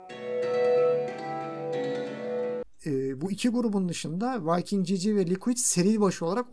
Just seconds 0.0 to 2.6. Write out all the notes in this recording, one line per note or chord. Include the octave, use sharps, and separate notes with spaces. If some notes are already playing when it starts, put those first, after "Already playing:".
Already playing: F#3
B2 A3 C#5
B2 F#3 A3 E5
E5
E5
D3 F#3 A3
D3 A3 G4
E4
D3 G3 B3
C#3 F#3 A3 C#4
C#4
D4
B2 A3
E3 A3